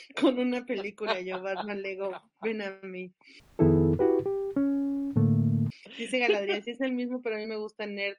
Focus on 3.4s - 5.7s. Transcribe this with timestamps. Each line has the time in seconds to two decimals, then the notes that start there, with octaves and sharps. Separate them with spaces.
3.59 F2 D#3 B3 E4 G#4 A4
3.99 E4 F#4 G4 B4
4.26 G4
4.56 C#4
5.16 A2 D3 A3 A#3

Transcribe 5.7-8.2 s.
Dice Galadriel, sí es el mismo, pero a mí me gusta Nerd.